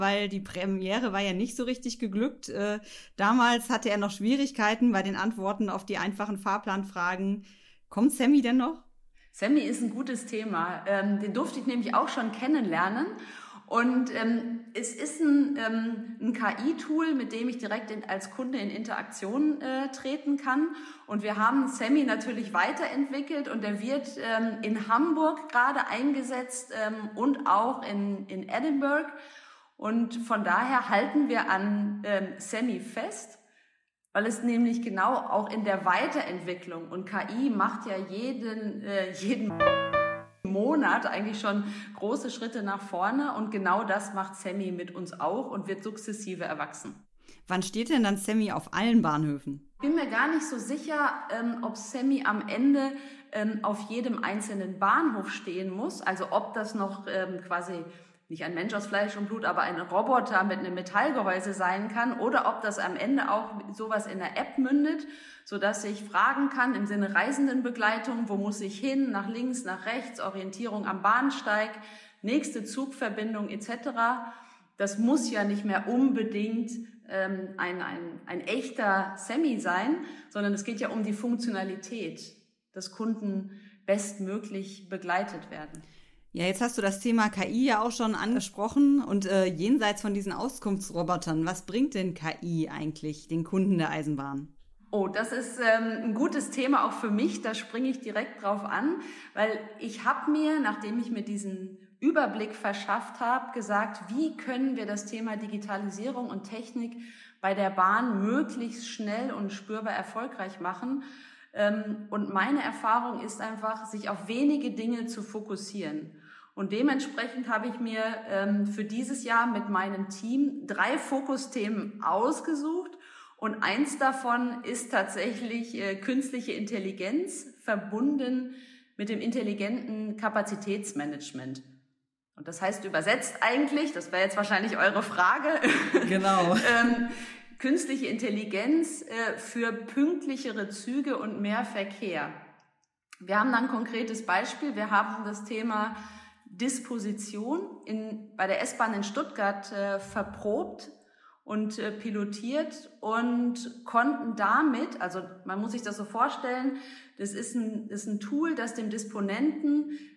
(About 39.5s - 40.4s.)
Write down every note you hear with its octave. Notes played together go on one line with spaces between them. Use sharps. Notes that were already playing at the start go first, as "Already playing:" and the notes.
Already playing: A2 E3
D5
C#5
D5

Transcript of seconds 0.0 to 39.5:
Weil die Premiere war ja nicht so richtig geglückt. Äh, damals hatte er noch Schwierigkeiten bei den Antworten auf die einfachen Fahrplanfragen. Kommt Sammy denn noch? Sammy ist ein gutes Thema. Ähm, den durfte ich nämlich auch schon kennenlernen. Und ähm, es ist ein, ähm, ein KI-Tool, mit dem ich direkt in, als Kunde in Interaktion äh, treten kann. Und wir haben Sammy natürlich weiterentwickelt und der wird ähm, in Hamburg gerade eingesetzt ähm, und auch in, in Edinburgh. Und von daher halten wir an ähm, Sammy fest weil es nämlich genau auch in der Weiterentwicklung und KI macht ja jeden, äh, jeden